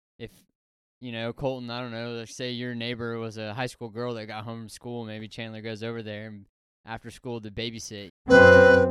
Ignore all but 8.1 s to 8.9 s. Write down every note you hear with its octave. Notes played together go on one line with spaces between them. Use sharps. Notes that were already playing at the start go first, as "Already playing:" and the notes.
F#2 C4 B4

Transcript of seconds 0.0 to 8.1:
if you know Colton, I don't know, like say your neighbor was a high school girl that got home from school, maybe Chandler goes over there and after school to babysit.